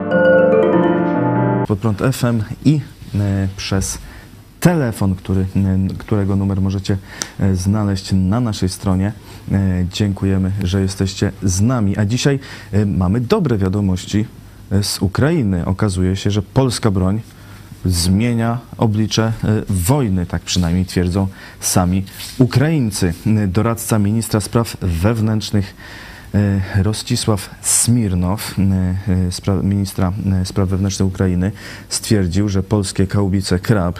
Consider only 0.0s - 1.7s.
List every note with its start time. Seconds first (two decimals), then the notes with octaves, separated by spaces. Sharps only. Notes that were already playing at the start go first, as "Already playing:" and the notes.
Already playing: G2 F3 A3 D4
0.10 F3 C5
0.25 C5
0.32 A3
0.38 B4
0.52 D4 A4
0.63 F4
0.73 F3 E4
0.84 E4
0.94 D4
1.14 B2
1.35 G3